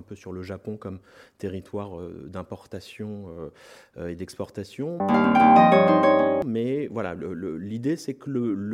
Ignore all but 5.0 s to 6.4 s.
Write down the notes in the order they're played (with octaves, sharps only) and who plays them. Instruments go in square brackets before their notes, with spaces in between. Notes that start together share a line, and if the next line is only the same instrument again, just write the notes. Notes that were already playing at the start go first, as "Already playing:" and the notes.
Already playing: [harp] G2 G3
D#2
F5
C4
D#2 G5
F3 D#5
G2 C#5
D#4 C5
D#4 C#5
C#4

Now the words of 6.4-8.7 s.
Mais voilà, l'idée c'est que le,